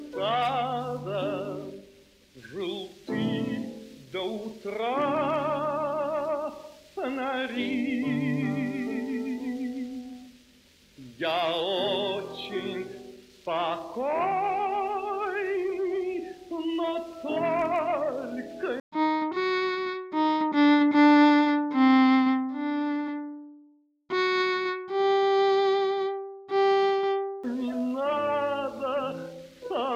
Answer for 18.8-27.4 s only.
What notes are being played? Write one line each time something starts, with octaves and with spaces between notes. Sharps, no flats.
D#4
F#4
D#4
D4
D4
C4
D4
F#4
G4
G4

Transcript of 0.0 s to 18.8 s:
сада Желты до утра фонари Я очень спокойный, но только